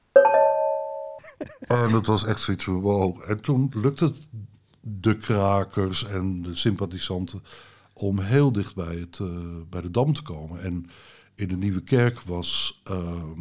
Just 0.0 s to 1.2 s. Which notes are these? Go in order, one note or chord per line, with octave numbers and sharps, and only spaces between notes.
C#5
A5
D#5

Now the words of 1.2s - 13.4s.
En dat was echt zoiets van wow. En toen lukte het de krakers en de sympathisanten om heel dicht bij, het, uh, bij de dam te komen. En in de Nieuwe Kerk was uh,